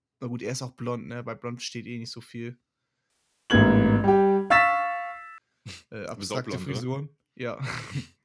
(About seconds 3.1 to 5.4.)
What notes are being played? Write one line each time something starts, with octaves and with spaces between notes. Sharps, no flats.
A1 G#2 A#3 B3 G#6 F#7
G3 G4
F5 C#6 E6 A6 B6 E7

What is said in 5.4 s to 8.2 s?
Äh, abstrakte blond, oder? Frisuren. Ja.